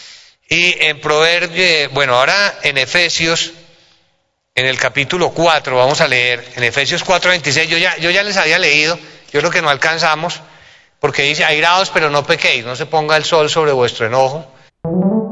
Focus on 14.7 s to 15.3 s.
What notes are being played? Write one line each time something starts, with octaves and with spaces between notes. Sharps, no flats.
E3
F#3
G3
A3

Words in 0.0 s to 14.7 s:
Y en Proverbios, bueno, ahora en Efesios, en el capítulo 4, vamos a leer, en Efesios 4, 26, yo ya, yo ya les había leído, yo creo que no alcanzamos, porque dice, airados pero no pequéis, no se ponga el sol sobre vuestro enojo,